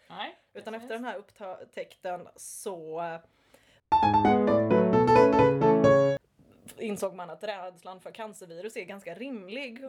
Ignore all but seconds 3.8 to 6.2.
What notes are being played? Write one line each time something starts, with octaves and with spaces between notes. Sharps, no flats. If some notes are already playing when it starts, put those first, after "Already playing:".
A5
G#2 G#5
A5
G#3 B3 F#5
A2 D5
F#3 A3 B4
B2 A4
A4
A3 C#4 B4
A4
C#3 B4
E3 A3 C#4 A4
C#3 C#5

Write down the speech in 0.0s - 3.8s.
Nej. Utan efter den här upptäckten så eh,